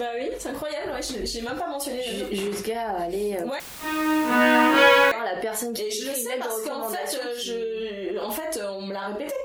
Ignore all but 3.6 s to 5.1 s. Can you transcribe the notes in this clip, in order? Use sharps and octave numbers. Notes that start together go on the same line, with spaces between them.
D#4
B3 D#4
C#4 B4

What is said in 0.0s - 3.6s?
Bah oui. C'est incroyable, ouais, j'ai même pas mentionné. Ju- Jusqu'à aller euh, Ouais.